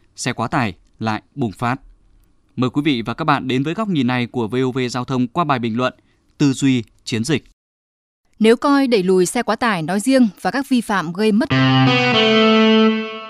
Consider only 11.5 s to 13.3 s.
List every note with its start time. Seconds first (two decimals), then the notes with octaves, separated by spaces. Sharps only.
11.51 C3
11.87 B3
12.14 A3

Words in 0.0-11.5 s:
xe quá tải lại bùng phát. Mời quý vị và các bạn đến với góc nhìn này của VOV Giao thông qua bài bình luận Tư duy chiến dịch. Nếu coi đẩy lùi xe quá tải nói riêng và các vi phạm gây mất